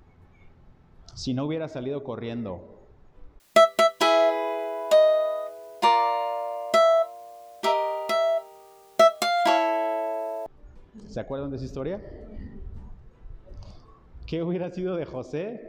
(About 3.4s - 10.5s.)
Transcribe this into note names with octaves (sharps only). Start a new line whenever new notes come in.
E5
E5
E4 G#4 B4 E5
D#5
F4 A#4 D5
E5
G4 A#4 D#5 E5
E5
E5
F5
E4 A4 C#5